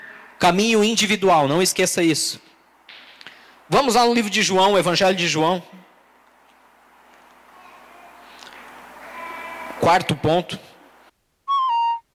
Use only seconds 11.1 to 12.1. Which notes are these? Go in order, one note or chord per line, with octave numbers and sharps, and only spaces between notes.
C#6
C6
A#5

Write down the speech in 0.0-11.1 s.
Caminho individual, não esqueça isso. Vamos lá no livro de João, o Evangelho de João. Quarto ponto.